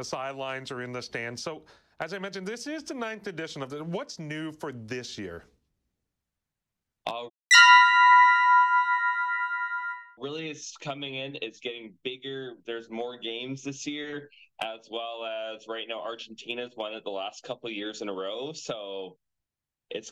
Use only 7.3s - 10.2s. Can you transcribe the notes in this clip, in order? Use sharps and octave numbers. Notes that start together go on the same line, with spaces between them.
B5 F6 A#6 B6